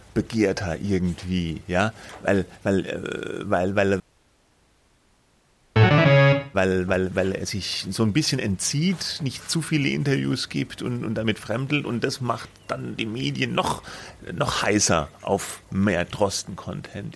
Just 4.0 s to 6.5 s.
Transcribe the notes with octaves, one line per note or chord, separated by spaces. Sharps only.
A2
F#3
D3
E3
C#3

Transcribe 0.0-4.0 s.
begehrter irgendwie, ja, weil, weil, äh, weil, weil,